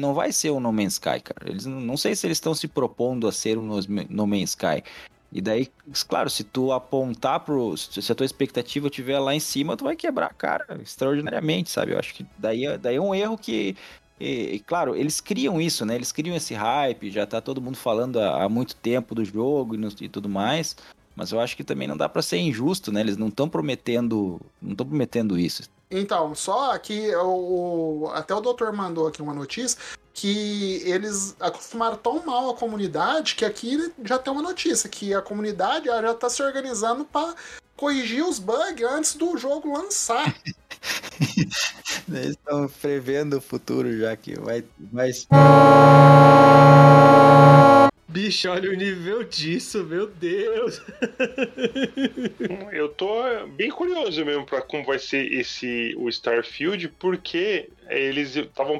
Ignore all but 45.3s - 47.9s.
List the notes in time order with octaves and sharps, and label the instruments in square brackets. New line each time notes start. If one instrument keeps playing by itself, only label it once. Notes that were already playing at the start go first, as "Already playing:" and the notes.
[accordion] A#2 C#4 [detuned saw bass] D3